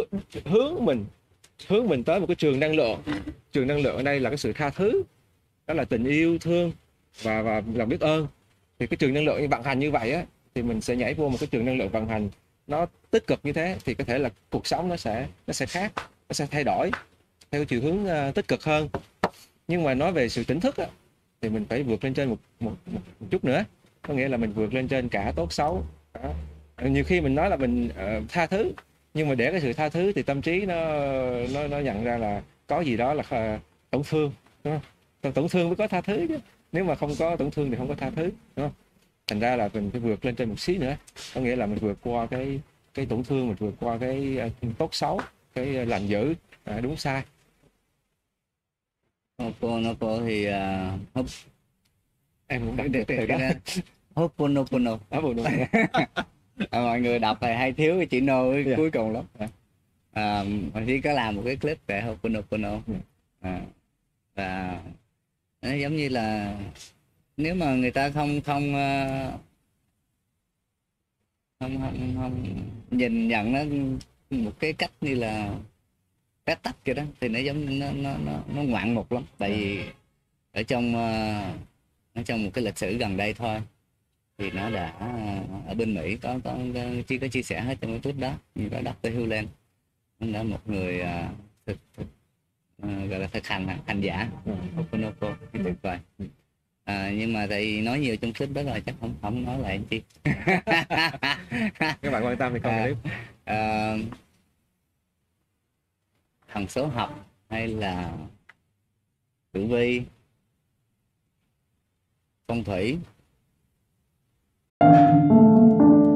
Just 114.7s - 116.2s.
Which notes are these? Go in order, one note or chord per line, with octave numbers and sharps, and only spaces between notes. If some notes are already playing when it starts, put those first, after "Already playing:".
D3 F5
D3
A3
A3
D4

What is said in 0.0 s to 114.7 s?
hướng mình hướng mình tới một cái trường năng lượng. Trường năng lượng ở đây là cái sự tha thứ. Đó là tình yêu thương và và lòng biết ơn. Thì cái trường năng lượng vận hành như vậy á thì mình sẽ nhảy vô một cái trường năng lượng vận hành nó tích cực như thế thì có thể là cuộc sống nó sẽ nó sẽ khác nó sẽ thay đổi theo chiều hướng uh, tích cực hơn. Nhưng mà nói về sự tỉnh thức á, thì mình phải vượt lên trên một, một, một, một chút nữa. Có nghĩa là mình vượt lên trên cả tốt xấu. Đó. nhiều khi mình nói là mình uh, tha thứ nhưng mà để cái sự tha thứ thì tâm trí nó nó nó nhận ra là có gì đó là tổn thương đúng không? Tổn thương mới có tha thứ chứ. Nếu mà không có tổn thương thì không có tha thứ đúng không? Thành ra là mình phải vượt lên trên một xí nữa. Có nghĩa là mình vượt qua cái cái tổn thương mình vượt qua cái uh, tốt xấu cái uh, lành dữ. Uh, đúng sai. Ho'oponopono thì uh, em cũng đặt được từ đó. Ho'oponopono à, mọi người đọc thì hay thiếu cái chữ no yeah. cuối cùng lắm. À, mình chỉ có làm một cái clip về Ho'oponopono yeah. à, và nó giống như là nếu mà người ta không không không không, không nhìn nhận nó một cái cách như là cắt tách kia đó thì nó giống nó nó nó, nó ngoạn mục lắm. Tại vì ở trong ở trong một cái lịch sử gần đây thôi thì nó đã ở bên Mỹ có có, có chỉ có chia sẻ hết trong cái clip đó như có Dr. Hewland nó đã một người uh, thực, thực uh, gọi là thực hành hành giả Ho'oponopono tuyệt vời. À, nhưng mà thì nói nhiều trong clip đó rồi chắc không không nói lại chi. Các bạn quan tâm thì không à, clip à, thần số học hay là tử vi phong thủy? à,